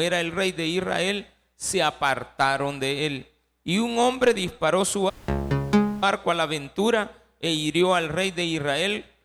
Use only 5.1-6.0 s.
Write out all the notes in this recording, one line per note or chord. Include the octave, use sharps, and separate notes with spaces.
C#2
C#3
G#3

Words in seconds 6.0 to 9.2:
arco a la aventura e hirió al rey de Israel